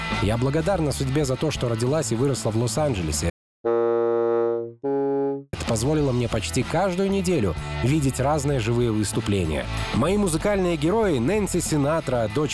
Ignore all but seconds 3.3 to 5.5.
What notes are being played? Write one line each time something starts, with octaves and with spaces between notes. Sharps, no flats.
A#2
C#3